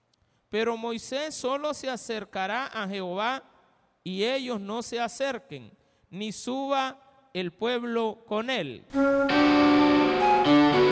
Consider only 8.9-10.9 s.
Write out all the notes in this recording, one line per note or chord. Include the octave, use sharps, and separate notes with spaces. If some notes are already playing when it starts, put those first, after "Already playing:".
C#4
D4 F#4 G4 C5
G#5
D3 D4
D3 B3 F#4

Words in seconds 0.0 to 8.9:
Pero Moisés solo se acercará a Jehová y ellos no se acerquen, ni suba el pueblo con él.